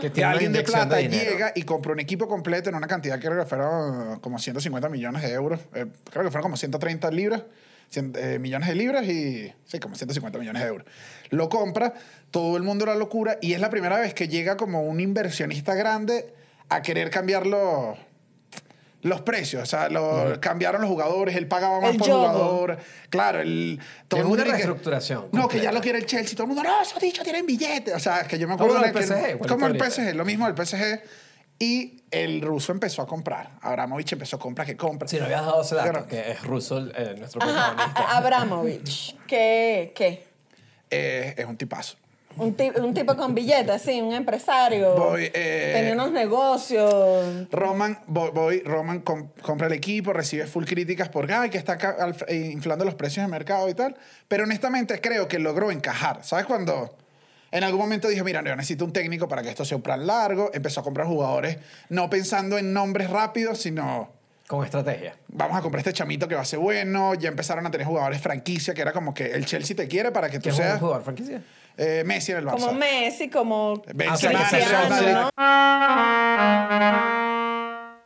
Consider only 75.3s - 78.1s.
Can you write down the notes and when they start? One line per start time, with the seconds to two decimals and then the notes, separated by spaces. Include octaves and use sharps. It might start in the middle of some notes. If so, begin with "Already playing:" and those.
75.39 C#4
75.80 C#4
75.88 C4
75.96 A#3
76.37 G#3
76.69 G#3
76.80 G#3
76.91 A#3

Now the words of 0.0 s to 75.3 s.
Que Que alguien de plata de llega y compra un equipo completo en una cantidad que creo que fueron como 150 millones de euros. Eh, creo que fueron como 130 libras, cien- eh, millones de libras y sí, como 150 millones de euros. Lo compra, todo el mundo la locura y es la primera vez que llega como un inversionista grande a querer cambiar los, precios. O sea, lo, cambiaron los jugadores, él pagaba más El por yodo. jugador. Claro, el, todo Es el mundo una que- reestructuración No, que ya lo quiere el Chelsea. Todo el mundo, no, esos dichos tienen billetes. O sea, es que yo me acuerdo Como de el que- PSG, como el. PSG, lo mismo del PSG. Y el ruso empezó a comprar. Abramovich empezó a comprar, que compra. Si no habías dado ese dato, Claro. que es ruso eh, nuestro Ajá, a- protagonista. a- Abramovich. ¿Qué? ¿Qué? Eh, es un tipazo. Un, un tipo con billetes, sí, un empresario. Voy, eh, Tenía unos negocios. Roman, voy, voy, Roman com- compra el equipo, recibe full críticas porque ay, que está eh, inflando los precios de mercado y tal. Pero honestamente creo que logró encajar. ¿Sabes cuando En algún momento dijo, mira, yo necesito un técnico para que esto sea un plan largo. Empezó a comprar jugadores, no pensando en nombres rápidos, sino Con estrategia. vamos a comprar este chamito que va a ser bueno. Ya empezaron a tener jugadores franquicia, que era como que el Chelsea te quiere para que tú ¿Quién es un seas jugador franquicia? eh, Messi en el Barça. Como Messi, como Benzema, Ah, o sea, que se, asocia, ¿no?